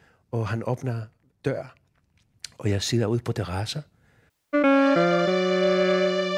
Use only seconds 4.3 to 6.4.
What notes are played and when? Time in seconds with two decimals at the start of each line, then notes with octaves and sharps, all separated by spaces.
4.53 D4
4.64 C#4 D5
4.95 F3 D5
5.27 F#3 D5